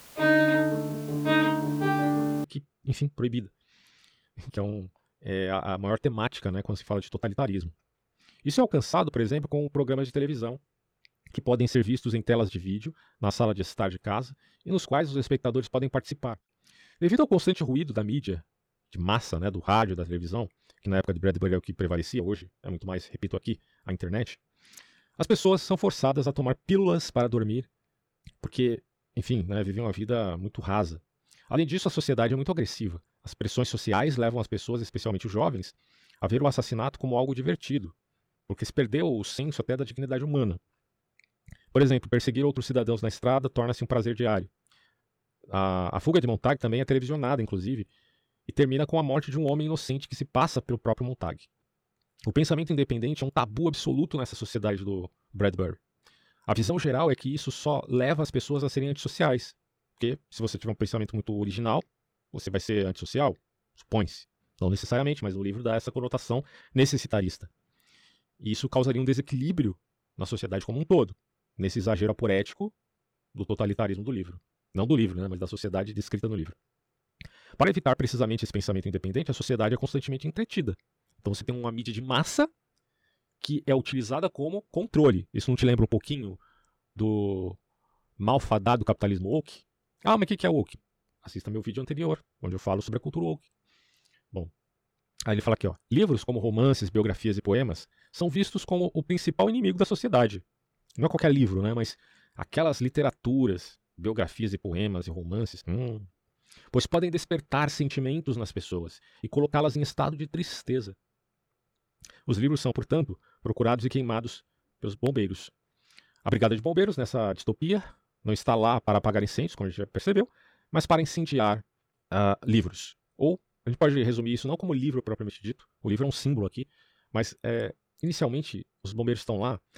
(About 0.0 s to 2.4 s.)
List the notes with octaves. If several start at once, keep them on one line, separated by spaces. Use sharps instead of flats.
D3 D#4
D3
A4
A3
A3
D3
A3 D#4
A3
D3
D3 G4
D4
A3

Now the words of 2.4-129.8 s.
que, enfim, proibida. Que é, um, é a, a maior temática né, quando se fala de totalitarismo. Isso é alcançado, por exemplo, com programas de televisão que podem ser vistos em telas de vídeo na sala de estar de casa e nos quais os espectadores podem participar. Devido ao constante ruído da mídia de massa, né, do rádio, da televisão, que na época de Bradbury é o que prevalecia, hoje é muito mais, repito aqui, a internet, as pessoas são forçadas a tomar pílulas para dormir, porque, enfim, né, vivem uma vida muito rasa. Além disso, a sociedade é muito agressiva. As pressões sociais levam as pessoas, especialmente os jovens, a ver o assassinato como algo divertido, porque se perdeu o senso até da dignidade humana. Por exemplo, perseguir outros cidadãos na estrada torna-se um prazer diário. A, a fuga de Montag também é televisionada, inclusive, e termina com a morte de um homem inocente que se passa pelo próprio Montag. O pensamento independente é um tabu absoluto nessa sociedade do Bradbury. A visão geral é que isso só leva as pessoas a serem antissociais. Porque se você tiver um pensamento muito original, você vai ser antissocial, supõe-se. Não necessariamente, mas o livro dá essa conotação necessitarista. E isso causaria um desequilíbrio na sociedade como um todo, nesse exagero aporético do totalitarismo do livro. Não do livro, né, mas da sociedade descrita no livro. Para evitar precisamente esse pensamento independente, a sociedade é constantemente entretida. Então você tem uma mídia de massa que é utilizada como controle. Isso não te lembra um pouquinho do malfadado capitalismo woke? Ah, mas o que é woke? Assista meu vídeo anterior, onde eu falo sobre a cultura woke. Bom, aí ele fala aqui, ó, livros como romances, biografias e poemas são vistos como o principal inimigo da sociedade. Não é qualquer livro, né, mas aquelas literaturas, biografias e poemas e romances, hum, pois podem despertar sentimentos nas pessoas e colocá-las em estado de tristeza. Os livros são, portanto, procurados e queimados pelos bombeiros. A Brigada de Bombeiros, nessa distopia, não está lá para apagar incêndios, como a gente já percebeu, mas para incendiar uh, livros. Ou, a gente pode resumir isso não como livro propriamente dito, o livro é um símbolo aqui, mas é, inicialmente os bombeiros estão lá